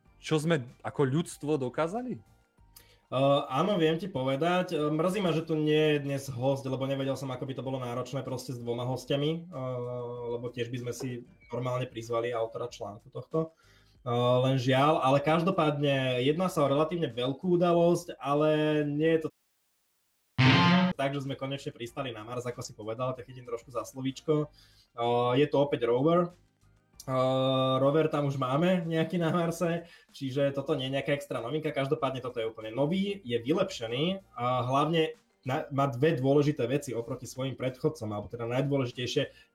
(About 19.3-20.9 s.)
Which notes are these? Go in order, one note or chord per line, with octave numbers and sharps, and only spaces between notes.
C3
D3
F3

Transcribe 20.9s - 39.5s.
tak, že sme konečne pristali na Mars, ako si povedal, tak idem trošku za slovíčko. Eh, je to opäť rover, Uh, rover tam už máme nejaký na Marse, čiže toto nie je nejaká extra novinka, každopádne toto je úplne nový, je vylepšený hlavne na, má dve dôležité veci oproti svojim predchodcom, alebo teda najdôležitejšie.